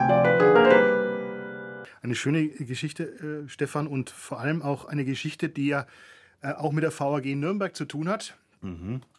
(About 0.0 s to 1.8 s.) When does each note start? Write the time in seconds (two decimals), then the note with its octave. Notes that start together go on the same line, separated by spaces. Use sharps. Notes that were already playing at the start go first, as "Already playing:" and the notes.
Already playing: D2 C3 G5 G#5
0.09 F3 D5
0.24 F3 B4
0.40 D3 G#4
0.55 A#3 A#4
0.65 C5
0.70 G3 B4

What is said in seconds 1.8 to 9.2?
Eine schöne Geschichte, äh, Stefan, und vor allem auch eine Geschichte, die ja äh, auch mit der VAG Nürnberg zu tun hat. Mhm.